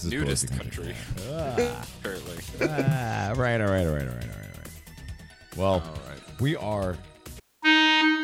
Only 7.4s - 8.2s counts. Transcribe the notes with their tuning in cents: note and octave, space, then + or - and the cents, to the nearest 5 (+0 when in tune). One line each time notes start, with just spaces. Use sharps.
D#4 +5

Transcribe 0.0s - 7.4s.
is it's nudist Pelosi country. Apparently. ah, right, all right, all right, all right, all right, all right. Well, All right. we are